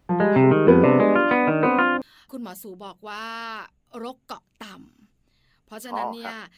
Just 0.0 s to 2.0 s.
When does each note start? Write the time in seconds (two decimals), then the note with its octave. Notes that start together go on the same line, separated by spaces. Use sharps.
0.09 F3
0.20 G3 G#3
0.36 C3
0.43 G#3
0.51 D#3
0.67 F2 B3
0.83 C3 D4
0.99 G#3 D4
1.16 F4
1.31 B3
1.47 D#3
1.63 B3 C4
1.79 F4